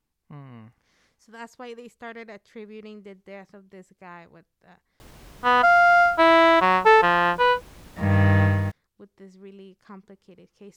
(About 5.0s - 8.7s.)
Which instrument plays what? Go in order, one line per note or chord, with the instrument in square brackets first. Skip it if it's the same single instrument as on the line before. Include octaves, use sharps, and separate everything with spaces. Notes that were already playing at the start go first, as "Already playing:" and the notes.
[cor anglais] B3
F5
E4
F#3
A4
F3
B4
[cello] G2 D#3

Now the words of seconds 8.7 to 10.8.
with this really complicated case.